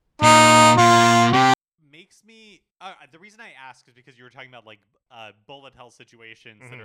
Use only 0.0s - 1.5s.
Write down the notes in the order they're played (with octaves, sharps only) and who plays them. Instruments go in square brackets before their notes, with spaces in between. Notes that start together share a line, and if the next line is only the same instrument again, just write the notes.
[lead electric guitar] A#2 [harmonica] D#4
[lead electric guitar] A#2 [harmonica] F4
[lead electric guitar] C3 [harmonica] G4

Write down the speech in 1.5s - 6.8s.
makes me. Uh, the reason I ask is because you were talking about like uh, bullet hell situations that Mhm.